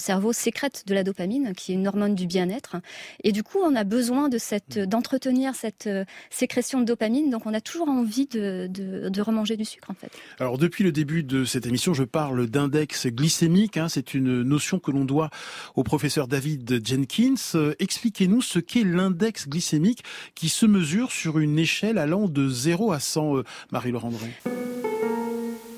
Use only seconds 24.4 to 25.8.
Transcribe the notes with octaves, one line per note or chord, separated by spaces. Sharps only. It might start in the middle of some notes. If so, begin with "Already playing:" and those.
B3
A4
A#3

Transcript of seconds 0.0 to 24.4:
cerveau sécrète de la dopamine, qui est une hormone du bien-être, et du coup, on a besoin de cette d'entretenir cette euh, sécrétion de dopamine, donc on a toujours envie de, de, de remanger du sucre en fait. Alors depuis le début de cette émission, je parle d'index glycémique Hein. C'est une notion que l'on doit au professeur David Jenkins. Euh, expliquez-nous ce qu'est l'index glycémique qui se mesure sur une échelle allant de 0 à 100, euh, Marie-Laure André.